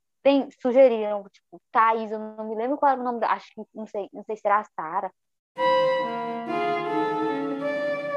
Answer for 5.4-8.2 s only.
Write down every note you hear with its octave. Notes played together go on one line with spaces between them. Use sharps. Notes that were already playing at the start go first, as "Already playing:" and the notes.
C5 B5
A#3
F4 G#4
D#4 A4
C#4
D5